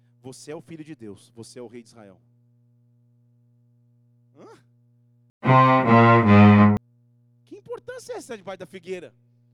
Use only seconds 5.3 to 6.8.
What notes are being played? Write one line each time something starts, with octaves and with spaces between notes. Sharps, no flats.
C3
A#2
G#2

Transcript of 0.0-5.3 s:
você é o filho de Deus, você é o rei de Israel. Hã?